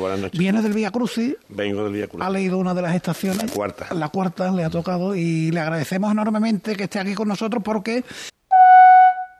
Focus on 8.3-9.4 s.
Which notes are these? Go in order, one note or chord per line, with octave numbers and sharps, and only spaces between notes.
F#5